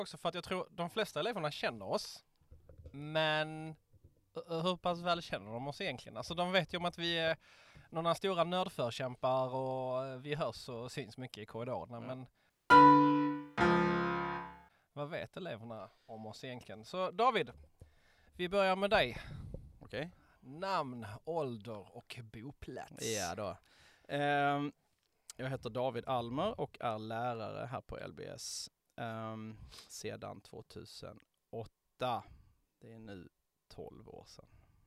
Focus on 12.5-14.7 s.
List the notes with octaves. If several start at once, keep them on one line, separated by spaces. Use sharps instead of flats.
D3 B4 B5 F6
C#2 F3